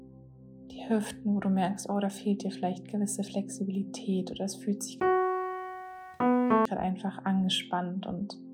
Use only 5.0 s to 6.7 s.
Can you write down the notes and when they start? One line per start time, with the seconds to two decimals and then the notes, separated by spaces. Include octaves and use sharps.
5.01 F#4
6.20 B3
6.50 A3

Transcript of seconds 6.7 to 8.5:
gerade einfach angespannt und